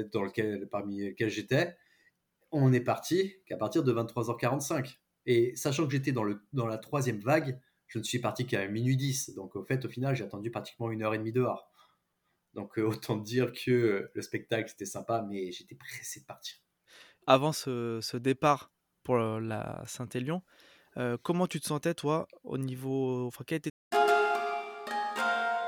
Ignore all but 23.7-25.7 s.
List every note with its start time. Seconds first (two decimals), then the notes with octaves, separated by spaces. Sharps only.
23.92 F4 G#4 F5 D#6
24.08 G4 G#4 F5
24.35 D6
24.87 D#5 G#5
25.16 A#4 C5 F5 F#5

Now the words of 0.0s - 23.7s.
dans lequel, parmi lesquels j'étais, on est parti qu'à partir de 23h45. Et sachant que j'étais dans, le, dans la troisième vague, je ne suis parti qu'à minuit 10. Donc, au fait, au final, j'ai attendu pratiquement une heure et demie dehors. Donc, euh, autant dire que le spectacle, c'était sympa, mais j'étais pressé de partir. Avant ce, ce départ, pour la Saint-Élion. Euh, comment tu te sentais, toi, au niveau. Enfin, quelle était